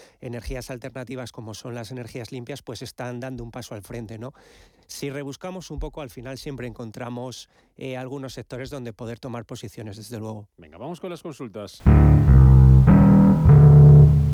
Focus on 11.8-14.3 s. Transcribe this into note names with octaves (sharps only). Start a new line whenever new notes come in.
D2 A2
C2
D#3 G3 A#3 C#4
D#1 D3